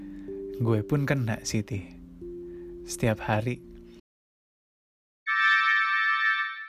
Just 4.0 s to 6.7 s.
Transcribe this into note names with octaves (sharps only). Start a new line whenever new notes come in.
D6 E6 G6 A6 A#6 C#7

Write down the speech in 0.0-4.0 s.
Gue pun kena Siti. Setiap hari